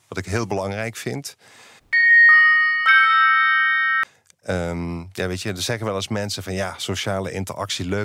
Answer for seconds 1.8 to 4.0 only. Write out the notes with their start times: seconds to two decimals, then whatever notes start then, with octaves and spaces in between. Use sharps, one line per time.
1.93 A#6 C#7
2.29 D#6
2.86 E6 G6 C#7